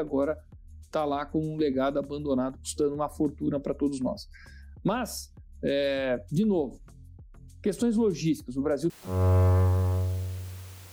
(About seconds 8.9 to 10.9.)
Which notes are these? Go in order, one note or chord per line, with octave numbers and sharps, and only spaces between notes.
F#2